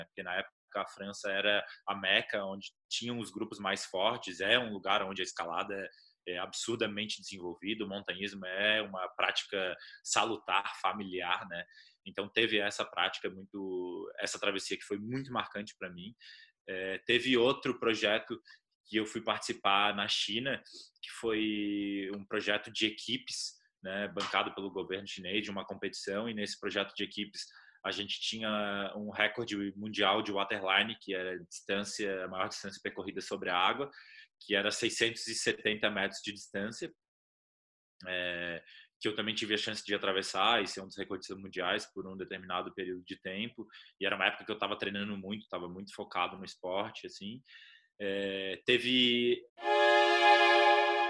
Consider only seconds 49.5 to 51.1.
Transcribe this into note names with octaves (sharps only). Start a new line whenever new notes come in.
F4 G#4 D5 G#5